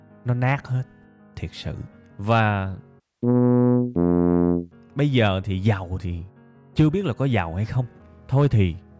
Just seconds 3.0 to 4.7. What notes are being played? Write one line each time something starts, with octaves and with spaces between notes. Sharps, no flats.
B2
F2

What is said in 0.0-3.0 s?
Nó nát hết thiệt sự. Và